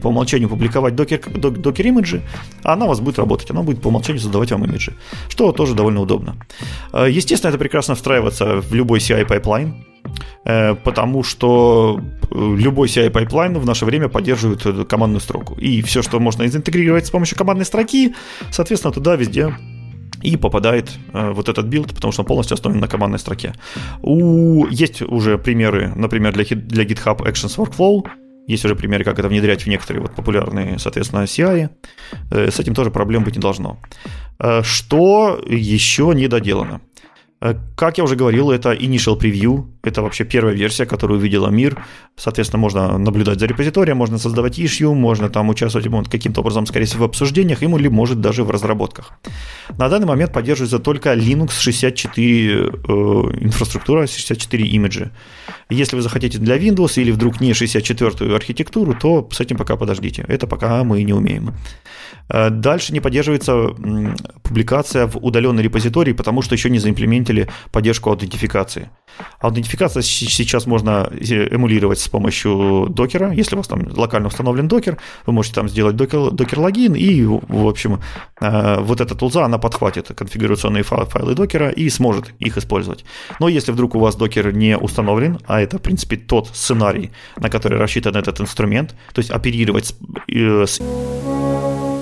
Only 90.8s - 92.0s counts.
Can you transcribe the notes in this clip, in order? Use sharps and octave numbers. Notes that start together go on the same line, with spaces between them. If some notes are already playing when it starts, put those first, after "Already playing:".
Already playing: C#2 C#3 B3
C#2 C#3 C#4